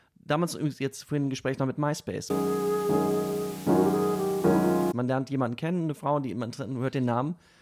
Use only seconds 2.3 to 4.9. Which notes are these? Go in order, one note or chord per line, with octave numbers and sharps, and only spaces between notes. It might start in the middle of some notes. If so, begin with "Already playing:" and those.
Already playing: F#2 D#3 G#3 C#4 G#4
F#2 D#3 G#3 C#4
F#2 D#3 G#3 C#4 F4
F#4
G4
G#4
G4
F#2 D#3 G#3 C#4 F4
E4
F4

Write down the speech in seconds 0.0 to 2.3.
Damals übrigens jetzt vorhin ein Gespräch noch mit MySpace.